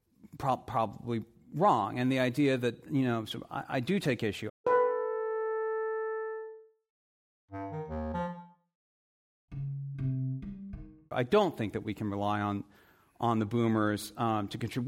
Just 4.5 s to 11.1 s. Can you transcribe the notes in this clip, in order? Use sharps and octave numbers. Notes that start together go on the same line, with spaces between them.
A4 B4
G2
D#3
D#2
F3
C#3
C3
G3
D#3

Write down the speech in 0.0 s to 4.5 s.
pro- probably wrong. And the idea that, you know, so I, I, do take issue.